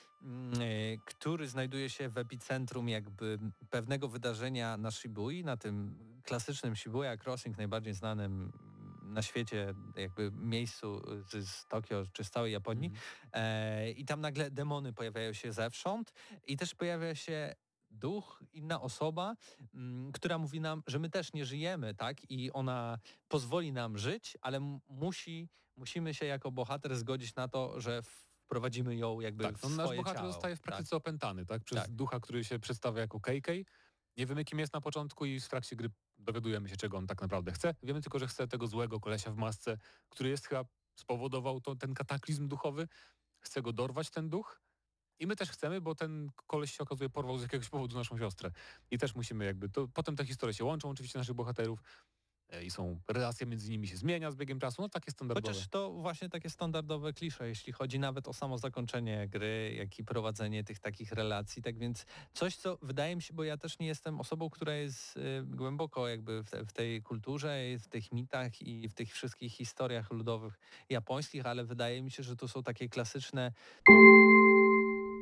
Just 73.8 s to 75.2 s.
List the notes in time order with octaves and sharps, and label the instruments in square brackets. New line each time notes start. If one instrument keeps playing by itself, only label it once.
[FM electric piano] A3 G4 C6 C7